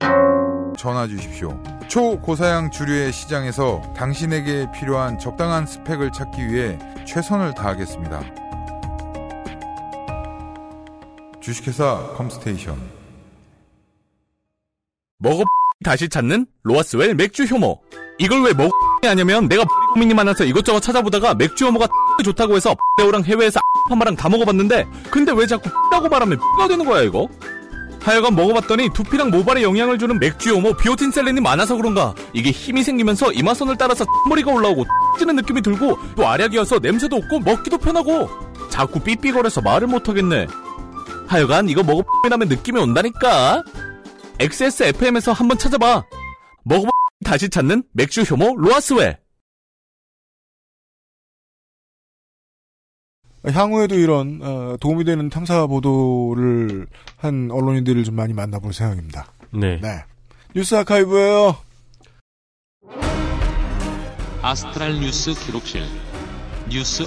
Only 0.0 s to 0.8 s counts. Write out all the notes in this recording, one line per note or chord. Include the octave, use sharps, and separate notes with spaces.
F#2 F3 C4 F#4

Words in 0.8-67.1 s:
전화 주십시오. 초고사양 주류의 시장에서 당신에게 필요한 적당한 스펙을 찾기 위해 최선을 다하겠습니다. 주식회사 컴스테이션 먹어 다시 찾는 로아스웰 맥주 효모. 이걸 왜 먹어 하냐면 내가 고민이 많아서 이것저것 찾아보다가 맥주 효모가 좋다고 해서 배우랑 해외에서 파마랑 다 먹어봤는데 근데 왜 자꾸 라고 말하면 가 되는 거야 이거? 하여간 먹어봤더니 두피랑 모발에 영향을 주는 맥주 효모 비오틴 셀렌이 많아서 그런가 이게 힘이 생기면서 이마선을 따라서 머리가 올라오고 찌는 느낌이 들고 또 알약이어서 냄새도 없고 먹기도 편하고 자꾸 삐삐거려서 말을 못하겠네 하여간 이거 먹어 나면 느낌이 온다니까 XSFM에서 한번 찾아봐. 먹어봐 다시 찾는 맥주 효모 로아스웰. 향후에도 이런 어, 도움이 되는 탐사 보도를 한 언론인들을 좀 많이 만나볼 생각입니다. 네. 네. 뉴스 아카이브예요. 아스트랄 뉴스 기록실 뉴스